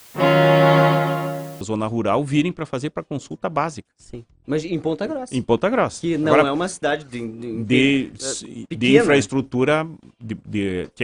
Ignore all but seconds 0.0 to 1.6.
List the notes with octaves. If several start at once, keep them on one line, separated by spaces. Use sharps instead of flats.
D#3 F#3 C#4 F4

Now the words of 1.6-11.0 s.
zona rural virem para fazer para consulta básica. Sim. Mas em Ponta Grossa. Em Ponta Grossa. Que não Agora, é uma cidade de, de, de, de pequena. infraestrutura, de, de- que